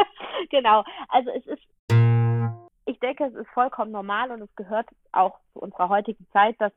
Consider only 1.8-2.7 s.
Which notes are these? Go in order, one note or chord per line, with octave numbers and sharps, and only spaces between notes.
A#2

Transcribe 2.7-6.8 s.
ich denke, es ist vollkommen normal und es gehört auch zu unserer heutigen Zeit, dass